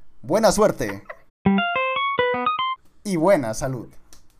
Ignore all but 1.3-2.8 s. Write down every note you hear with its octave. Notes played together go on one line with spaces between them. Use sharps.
G3
F5
C5
C#6
B4
B3
D#6
C6